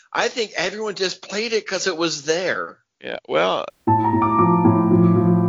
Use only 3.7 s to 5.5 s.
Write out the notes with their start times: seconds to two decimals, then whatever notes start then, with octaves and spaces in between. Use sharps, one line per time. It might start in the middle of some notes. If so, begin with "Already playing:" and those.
3.87 A2 A5
4.04 A#5
4.13 A2
4.22 D6
4.39 F3 D6
4.65 A2
4.91 F3
5.16 F3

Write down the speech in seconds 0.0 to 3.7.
I think everyone just played it because it was there. yeah. Well,